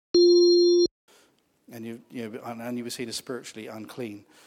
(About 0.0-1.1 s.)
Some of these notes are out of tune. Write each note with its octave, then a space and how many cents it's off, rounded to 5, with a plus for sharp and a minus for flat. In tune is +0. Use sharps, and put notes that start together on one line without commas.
F4 +5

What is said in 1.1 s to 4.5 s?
And you, you know, and, and you were seen as spiritually unclean,